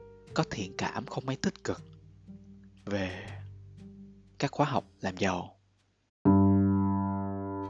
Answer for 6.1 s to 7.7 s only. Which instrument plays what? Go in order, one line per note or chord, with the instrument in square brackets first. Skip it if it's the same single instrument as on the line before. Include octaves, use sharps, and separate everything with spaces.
[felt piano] G2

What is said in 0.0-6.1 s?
có thiện cảm không mấy tích cực về các khóa học làm giàu.